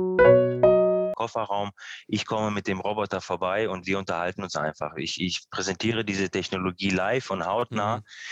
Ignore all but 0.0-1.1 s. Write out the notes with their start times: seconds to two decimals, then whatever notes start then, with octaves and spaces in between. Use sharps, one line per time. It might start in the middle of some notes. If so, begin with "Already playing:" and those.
Already playing: F#3
0.19 B4
0.25 B2 C#5
0.63 F#3 D#5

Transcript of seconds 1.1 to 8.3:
Kofferraum. Ich ich komme mit dem Roboter vorbei und wir unterhalten uns einfach. Ich, ich präsentiere diese Technologie live und hautnah mhm.